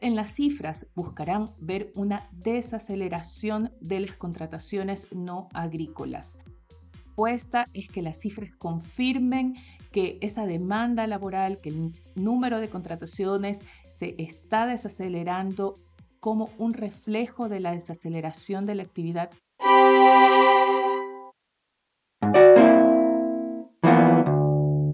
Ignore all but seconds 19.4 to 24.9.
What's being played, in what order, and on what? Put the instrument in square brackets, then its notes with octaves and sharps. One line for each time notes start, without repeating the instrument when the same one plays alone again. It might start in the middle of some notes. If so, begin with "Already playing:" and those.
[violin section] C4 G4 B5
[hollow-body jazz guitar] G#2
F#4 D5
A#3 C4 E4
E3 F3 A#3 B3
D2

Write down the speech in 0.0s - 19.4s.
en las cifras? Buscarán ver una desaceleración de las contrataciones no agrícolas es que las cifras confirmen que esa demanda laboral, que el número de contrataciones se está desacelerando como un reflejo de la desaceleración de la actividad